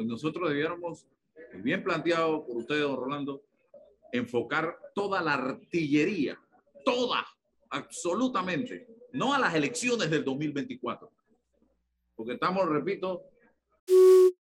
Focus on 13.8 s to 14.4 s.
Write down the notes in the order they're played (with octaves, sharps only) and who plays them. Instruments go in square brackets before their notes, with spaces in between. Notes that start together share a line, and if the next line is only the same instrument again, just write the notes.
[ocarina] F#4